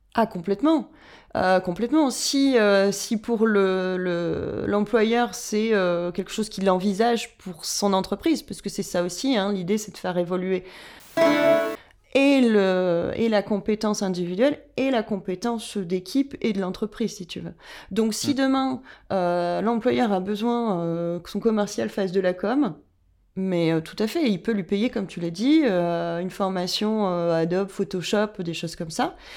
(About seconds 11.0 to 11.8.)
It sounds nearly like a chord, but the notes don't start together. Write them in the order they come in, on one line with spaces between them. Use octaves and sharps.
E4 A3 D4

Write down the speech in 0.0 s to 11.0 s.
Ah, complètement. Euh, complètement. Si, euh, si pour l'employeur, le, l'employeur c'est euh, quelque chose qu'il envisage pour son entreprise, parce que c'est ça aussi, hein, l'idée c'est de faire évoluer